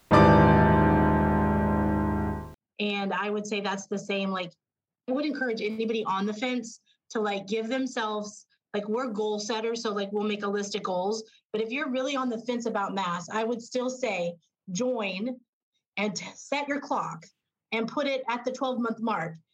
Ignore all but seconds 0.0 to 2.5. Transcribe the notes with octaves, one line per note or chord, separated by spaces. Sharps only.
D#1 G#2 E3 D5 D6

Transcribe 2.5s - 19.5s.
and I would say that's the same. Like, I would encourage anybody on the fence to like give themselves like we're goal setters, so like we'll make a list of goals. But if you're really on the fence about Mass, I would still say join and set your clock and put it at the 12 month mark.